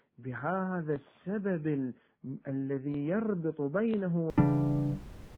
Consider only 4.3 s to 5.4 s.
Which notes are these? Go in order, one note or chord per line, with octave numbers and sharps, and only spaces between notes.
C#3 E3 G3 D4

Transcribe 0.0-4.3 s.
بهذا السبب الذي يربط بينه